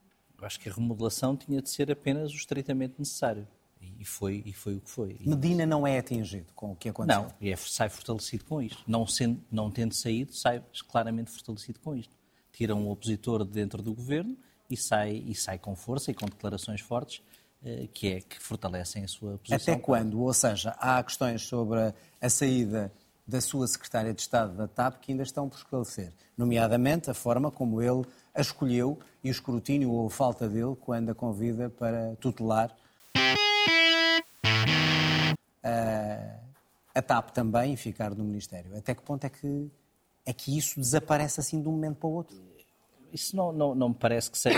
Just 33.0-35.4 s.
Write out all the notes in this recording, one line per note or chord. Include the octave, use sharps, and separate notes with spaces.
C4 G4
G#4
E4
A2 A3
D#3 B3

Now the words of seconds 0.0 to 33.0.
Eu acho que a remodelação tinha de ser apenas o estritamente necessário. E foi, e foi o que foi. Medina não é atingido com o que aconteceu? Não, e é, sai fortalecido com isto. Não, sendo, não tendo saído, sai claramente fortalecido com isto. Tira um opositor de dentro do governo e sai, e sai com força e com declarações fortes que é que fortalecem a sua posição. Até quando? Ou seja, há questões sobre a saída da sua secretária de Estado da TAP que ainda estão por esclarecer, nomeadamente a forma como ele a escolheu e o escrutínio ou a falta dele quando a convida para tutelar